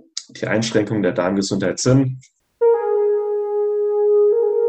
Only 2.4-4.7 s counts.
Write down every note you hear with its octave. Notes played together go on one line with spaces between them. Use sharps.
A#4
G#4
A#4
G#4
A#4